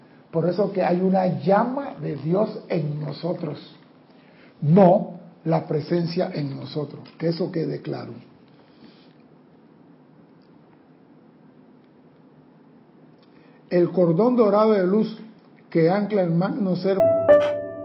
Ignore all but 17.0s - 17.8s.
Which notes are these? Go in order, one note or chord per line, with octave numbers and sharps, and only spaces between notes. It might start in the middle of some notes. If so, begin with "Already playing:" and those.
Already playing: E5
D5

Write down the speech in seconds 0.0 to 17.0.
Por eso que hay una llama de Dios en nosotros, no la presencia en nosotros, que eso quede claro. El cordón dorado de luz que ancla el magno ser